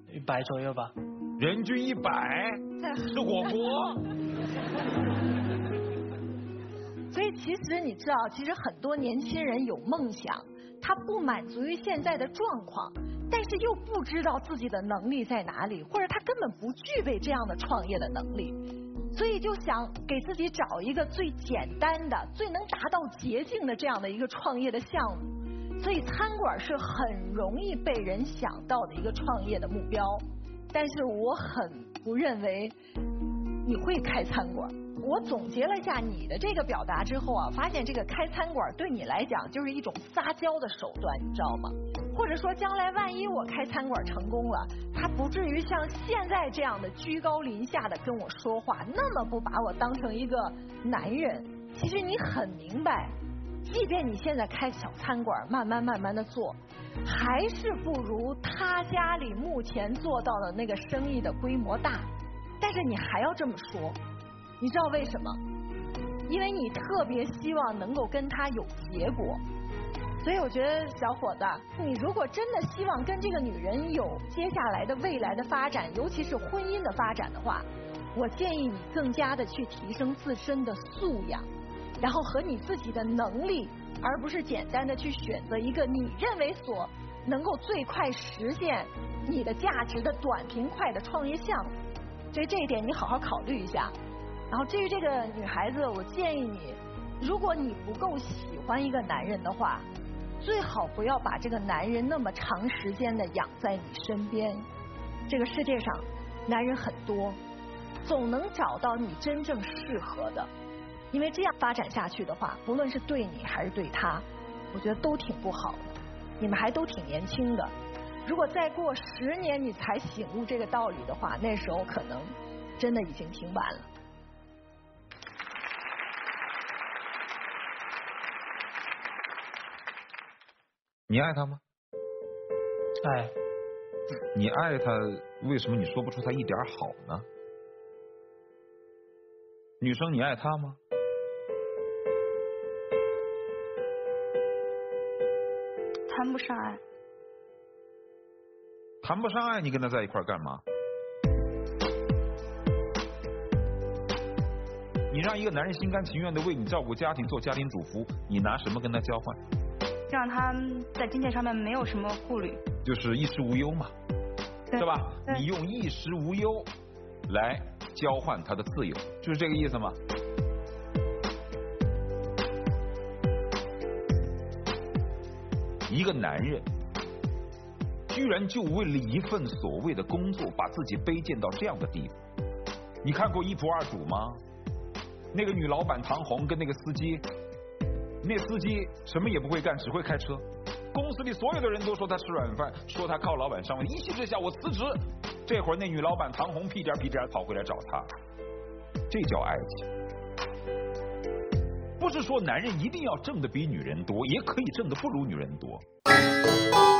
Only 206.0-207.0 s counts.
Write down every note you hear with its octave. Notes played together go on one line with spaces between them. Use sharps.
C#4 G#4 G5 E6 G#6 B6
A2 E5
G4 B4 G#5